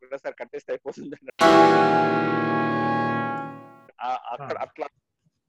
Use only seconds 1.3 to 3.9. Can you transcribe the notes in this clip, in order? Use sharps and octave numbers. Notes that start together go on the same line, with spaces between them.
A#2 D#3 E3 G3 C#4 F#4 E5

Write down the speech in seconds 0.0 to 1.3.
కట్టేస్తే అయిపోతుంది.